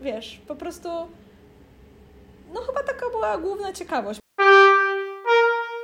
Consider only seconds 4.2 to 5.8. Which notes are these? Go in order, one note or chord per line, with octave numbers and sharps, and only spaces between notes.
G4
A#4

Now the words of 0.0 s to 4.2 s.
Wiesz, po prostu. No, chyba taka była główna ciekawość.